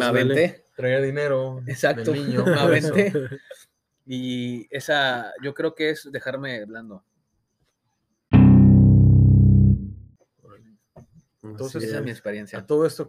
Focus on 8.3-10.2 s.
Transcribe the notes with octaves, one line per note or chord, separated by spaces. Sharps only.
C2 G2 C4